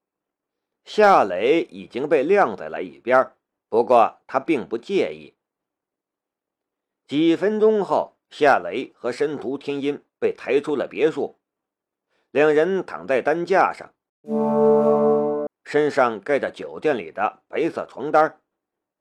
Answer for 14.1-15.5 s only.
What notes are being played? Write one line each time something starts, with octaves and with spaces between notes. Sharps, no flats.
D3 A3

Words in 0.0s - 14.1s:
夏雷已经被晾在了一边，不过他并不介意。几分钟后，夏雷和申屠天音被抬出了别墅，两人躺在担架上，